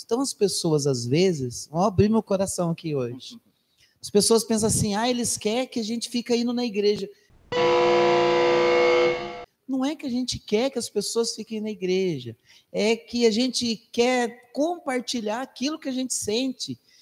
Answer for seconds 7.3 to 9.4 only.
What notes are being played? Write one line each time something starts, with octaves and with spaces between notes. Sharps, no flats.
F4 B4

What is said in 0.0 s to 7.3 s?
Então as pessoas às vezes, vou abrir meu coração aqui hoje. As pessoas pensam assim: "Ah, eles querem que a gente fique indo na igreja".